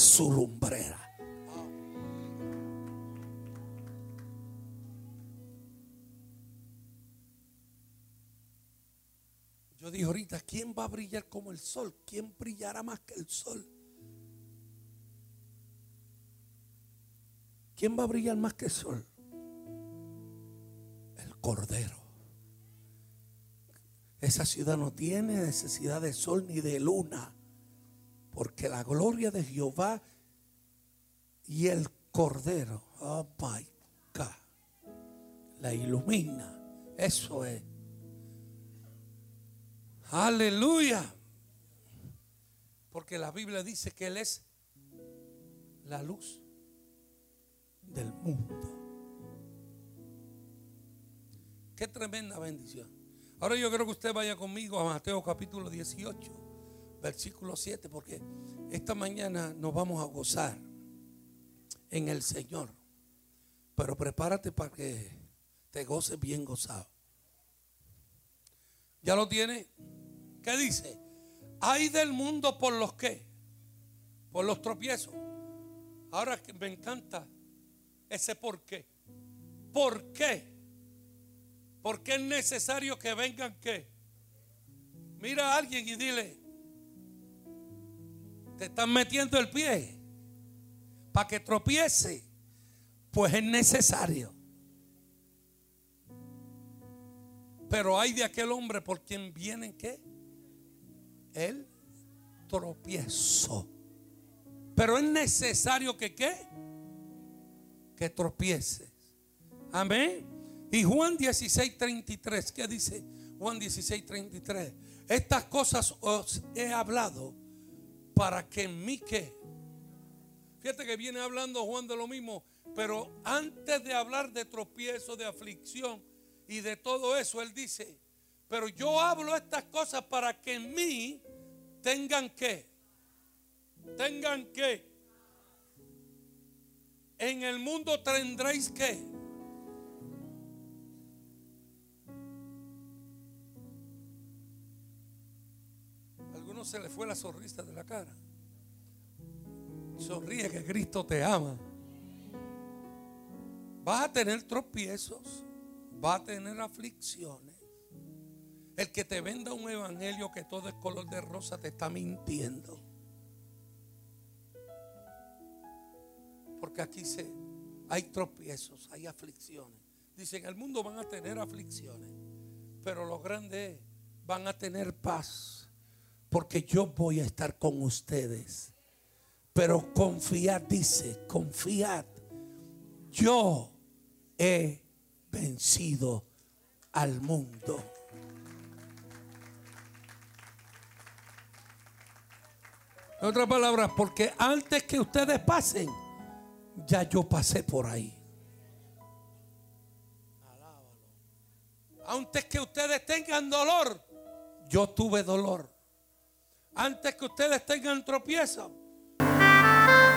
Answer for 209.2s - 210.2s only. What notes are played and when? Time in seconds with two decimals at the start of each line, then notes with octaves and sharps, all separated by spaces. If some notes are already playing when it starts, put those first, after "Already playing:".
Already playing: G1 G2 D3 C4
209.40 G4
209.63 A4
209.87 C5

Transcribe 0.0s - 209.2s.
su lumbrera. Yo dije ahorita, ¿quién va a brillar como el sol? ¿Quién brillará más que el sol? ¿Quién va a brillar más que el sol? El cordero. Esa ciudad no tiene necesidad de sol ni de luna, porque la gloria de Jehová y el cordero, oh my God, la ilumina. Eso es. Aleluya. Porque la Biblia dice que Él es la luz del mundo. Qué tremenda bendición. Ahora yo creo que usted vaya conmigo a Mateo capítulo 18, versículo 7, porque esta mañana nos vamos a gozar en el Señor. Pero prepárate para que te goces bien gozado. ¿Ya lo tiene? ¿Qué dice? Hay del mundo por los que, por los tropiezos. Ahora que me encanta ese por qué. ¿Por qué? Porque es necesario que vengan qué. Mira a alguien y dile, te están metiendo el pie para que tropiece. Pues es necesario. Pero hay de aquel hombre por quien viene qué? El tropiezo. Pero es necesario que qué? Que tropieces. Amén. Y Juan 16, 33, ¿qué dice Juan 16, 33? Estas cosas os he hablado para que en mí que. Fíjate que viene hablando Juan de lo mismo, pero antes de hablar de tropiezo, de aflicción y de todo eso, él dice, pero yo hablo estas cosas para que en mí tengan que, tengan que, en el mundo tendréis que se le fue la sonrisa de la cara. Sonríe que Cristo te ama. Vas a tener tropiezos, vas a tener aflicciones. El que te venda un evangelio que todo es color de rosa te está mintiendo. Porque aquí se, hay tropiezos, hay aflicciones. Dicen, el mundo van a tener aflicciones, pero lo grande es, van a tener paz porque yo voy a estar con ustedes. Pero confiad, dice, confiad. Yo he vencido al mundo. En otras palabras, porque antes que ustedes pasen, ya yo pasé por ahí. Antes que ustedes tengan dolor, yo tuve dolor. Antes que ustedes tengan tropiezos,